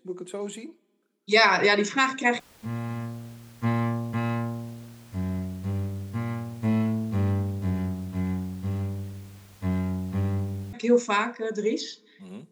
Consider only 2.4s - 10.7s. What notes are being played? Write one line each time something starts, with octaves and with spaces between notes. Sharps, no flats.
A#2
A#2
A#2
F#2
G2
A#2
A2
G2
F#2
F#2
G2
F#2
G2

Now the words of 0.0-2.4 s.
moet ik het zo zien? Ja, ja die vraag krijg